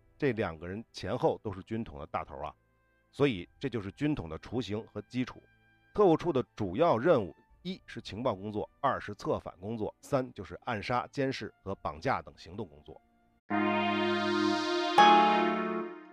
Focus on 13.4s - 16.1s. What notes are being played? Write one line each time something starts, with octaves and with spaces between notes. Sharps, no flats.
G#2 D#4 F4
F#3 A3 G#4 G#5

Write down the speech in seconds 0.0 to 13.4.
这两个人前后都是军统的大头啊，所以这就是军统的雏形和基础。特务处的主要任务，一是情报工作，二是策反工作，三就是暗杀、监视和绑架等行动工作。